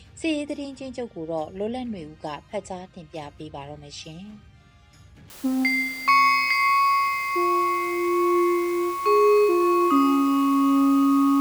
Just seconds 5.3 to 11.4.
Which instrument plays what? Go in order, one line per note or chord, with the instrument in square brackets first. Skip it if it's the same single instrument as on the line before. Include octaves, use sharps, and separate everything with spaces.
[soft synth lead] C4
[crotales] C7
C#6 C#7
C7
[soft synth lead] F4
[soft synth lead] G#4 [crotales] C#6
[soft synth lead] F4
[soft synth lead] C#4 [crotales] D#6